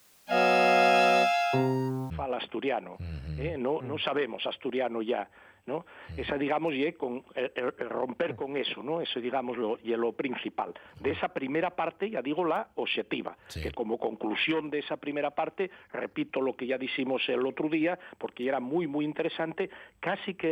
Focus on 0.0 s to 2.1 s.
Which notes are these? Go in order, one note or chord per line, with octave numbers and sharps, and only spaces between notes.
F#3 B3 D#5 F5 G#5 E6
C3 A#5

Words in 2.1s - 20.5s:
fala asturiano, eh, no, no sabemos asturiano ya. ¿No? Esa, digamos, y con el romper con eso, ¿no? Eso, digamos, lo, y lo principal. De esa primera parte, ya digo, la objetiva, que como conclusión de esa primera parte, repito lo que ya dijimos el otro día, porque era muy, muy interesante, casi que